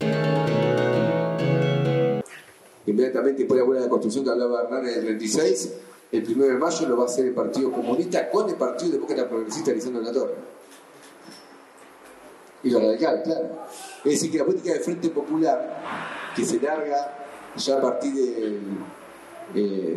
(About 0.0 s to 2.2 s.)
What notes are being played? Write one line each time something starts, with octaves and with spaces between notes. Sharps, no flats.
D#3 A3 C#4 G#4
A4
C#4
D#4
B2 A3 C#4 E4
F#4
D#4
E3 A3 C#4
C#3 E3 B3 C#5
E5
E3 G#3 B3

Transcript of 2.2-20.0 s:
Inmediatamente después de la huelga de la construcción que hablaba Hernán en el 36, el 1 de mayo lo va a hacer el Partido Comunista con el Partido Demócrata Progresista Lisandro la Torre. Y lo radical, claro. Es decir, que la política de Frente Popular, que se larga ya a partir del eh,